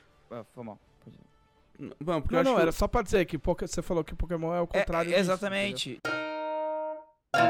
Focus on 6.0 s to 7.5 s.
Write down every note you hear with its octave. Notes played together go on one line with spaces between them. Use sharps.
D#4 A#4
A#2 E3 F5